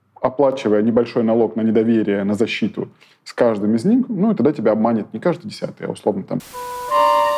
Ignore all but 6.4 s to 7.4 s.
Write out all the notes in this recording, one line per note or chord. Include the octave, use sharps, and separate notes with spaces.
B4
D5 A#5 C6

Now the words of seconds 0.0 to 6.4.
оплачивая небольшой налог на недоверие, на защиту с каждым из них, ну, и тогда тебя обманет не каждый десятый, а условно там